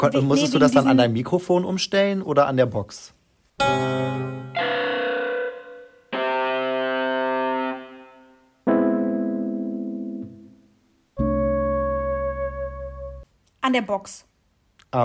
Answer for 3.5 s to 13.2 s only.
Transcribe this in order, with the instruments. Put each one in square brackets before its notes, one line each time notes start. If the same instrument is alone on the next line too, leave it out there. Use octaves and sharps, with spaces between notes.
[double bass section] G#2 C3 [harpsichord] C#4
[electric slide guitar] B4 C5 F5
[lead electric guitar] C4 G4
[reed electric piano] G#3 B3 C4 E4
[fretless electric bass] C2 A3 D4 [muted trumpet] C#5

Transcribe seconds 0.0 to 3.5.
we musstest nee, du das dann an deinem Mikrofon umstellen oder an der Box?